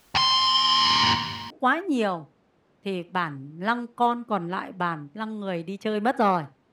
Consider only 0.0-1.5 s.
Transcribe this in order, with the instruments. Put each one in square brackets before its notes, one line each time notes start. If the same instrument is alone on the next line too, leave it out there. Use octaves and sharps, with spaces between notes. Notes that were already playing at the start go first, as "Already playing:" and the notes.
[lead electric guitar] D#2 C6